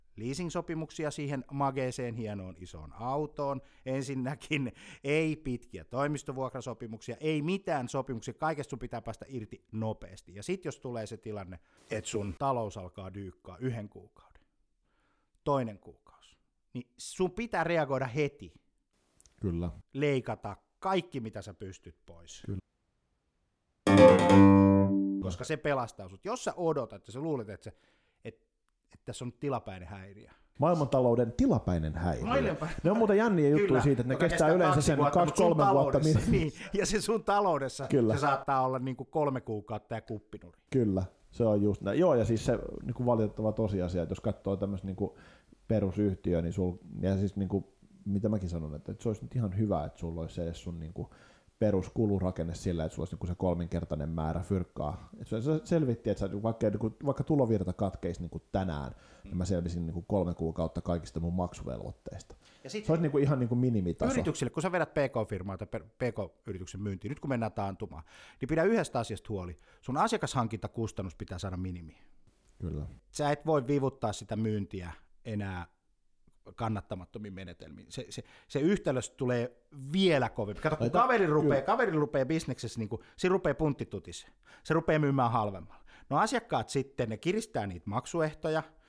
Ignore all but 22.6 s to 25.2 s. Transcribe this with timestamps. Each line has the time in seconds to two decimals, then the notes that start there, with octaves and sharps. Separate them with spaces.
23.87 G2
23.97 F2
24.08 F#2
24.19 F2
24.29 G2